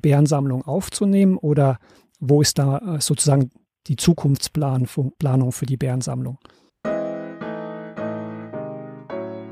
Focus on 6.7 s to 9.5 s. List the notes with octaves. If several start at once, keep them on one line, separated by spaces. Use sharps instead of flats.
E3 G#3 C4 E4 D#5
E3 A3 D#4
A2 E3 A3 D#4 D#5
C3 D#3 G#3
A2 F#3 C#4 E4 C#5